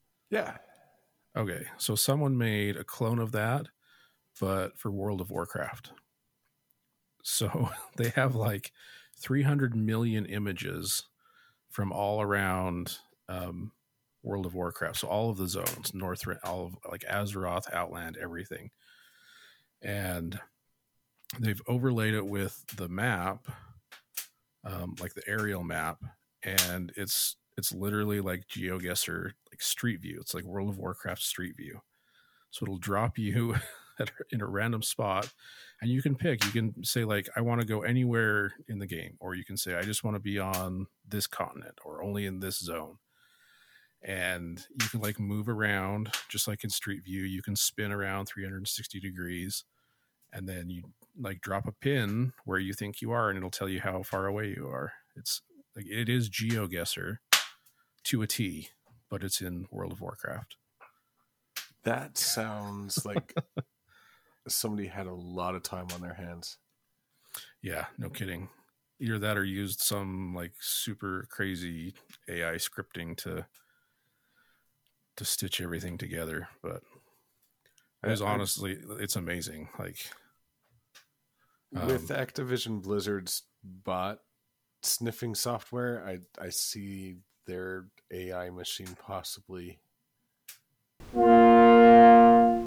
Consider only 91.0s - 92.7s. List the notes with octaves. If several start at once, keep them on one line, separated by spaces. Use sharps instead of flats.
A#3 F4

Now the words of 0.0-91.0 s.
Yeah. Okay, so someone made a clone of that, but for World of Warcraft. So they have like 300 million images from all around um, World of Warcraft. So all of the zones, North, all of like Azeroth, Outland, everything. And they've overlaid it with the map, um, like the aerial map, and it's it's literally like GeoGuessr, like Street View. It's like World of Warcraft Street View. So it'll drop you in a random spot, and you can pick. You can say like, I want to go anywhere in the game, or you can say, I just want to be on this continent or only in this zone. And you can like move around just like in Street View. You can spin around 360 degrees, and then you like drop a pin where you think you are, and it'll tell you how far away you are. It's like it is GeoGuessr to a T, but it's in World of Warcraft. That sounds like somebody had a lot of time on their hands. Yeah, no kidding. Either that or used some like super crazy AI scripting to to stitch everything together. But it was honestly it's amazing. Like With Um, Activision Blizzard's bot sniffing software, I I see their AI machine possibly